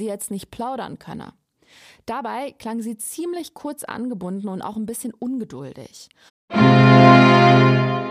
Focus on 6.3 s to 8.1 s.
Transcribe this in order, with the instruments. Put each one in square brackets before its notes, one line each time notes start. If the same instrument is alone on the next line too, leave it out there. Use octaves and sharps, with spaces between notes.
[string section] C3 G#3 F4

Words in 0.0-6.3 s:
sie jetzt nicht plaudern könne. Dabei klang sie ziemlich kurz angebunden und auch ein bisschen ungeduldig.